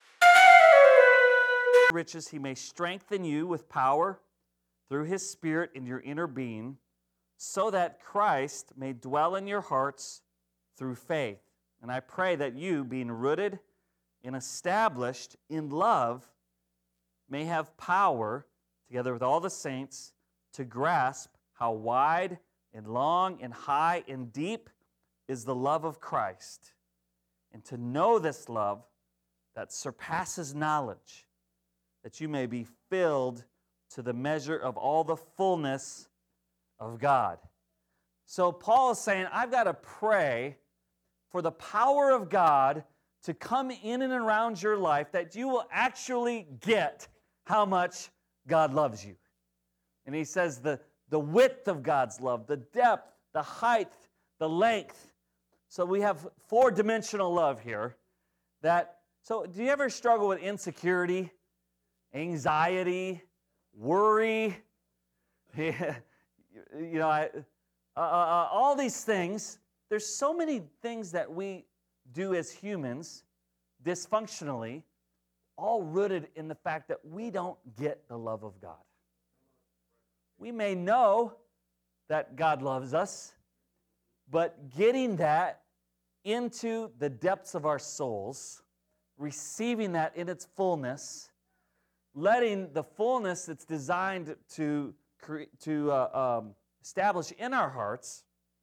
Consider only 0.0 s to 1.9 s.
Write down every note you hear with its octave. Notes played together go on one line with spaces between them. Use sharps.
F5
F#5
F5
E5
C#5
C5
B4
B4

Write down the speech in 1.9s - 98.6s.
riches he may strengthen you with power through his Spirit in your inner being, so that Christ may dwell in your hearts through faith. And I pray that you, being rooted and established in love, may have power together with all the saints, to grasp how wide and long and high and deep is the love of Christ, and to know this love that surpasses knowledge, that you may be filled to the measure of all the fullness of God. So, Paul is saying, I've got to pray for the power of God to come in and around your life that you will actually get how much God loves you. And he says the, the width of God's love, the depth, the height, the length. So we have four dimensional love here. That so do you ever struggle with insecurity, anxiety, worry? you know, I, uh, uh, uh, all these things. There's so many things that we do as humans dysfunctionally all rooted in the fact that we don't get the love of God. We may know that God loves us, but getting that into the depths of our souls, receiving that in its fullness, letting the fullness that's designed to, to uh, um, establish in our hearts,